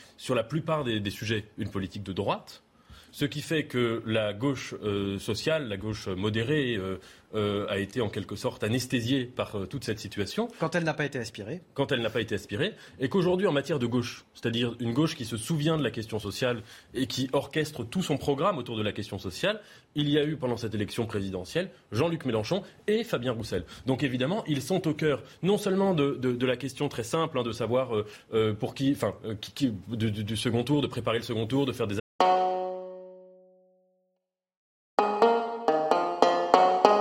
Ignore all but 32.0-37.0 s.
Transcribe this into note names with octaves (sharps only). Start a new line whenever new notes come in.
F#3
G#3
A#3
D#3
F3
F3
F#3
G#3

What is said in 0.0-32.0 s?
sur la plupart des, sujets une politique de droite ce qui fait que la gauche euh, sociale, la gauche modérée, euh, euh, a été en quelque sorte anesthésiée par toute cette situation. Quand elle n'a pas été aspirée. Quand elle n'a pas été aspirée. Et qu'aujourd'hui, en matière de gauche, c'est-à-dire une gauche qui se souvient de la question sociale et qui orchestre tout son programme autour de la question sociale, il y a eu pendant cette élection présidentielle Jean-Luc Mélenchon et Fabien Roussel. Donc évidemment, ils sont au cœur non seulement de, de, la question très simple hein, de savoir pour qui, enfin, qui, du, second tour, de préparer le second tour, de faire des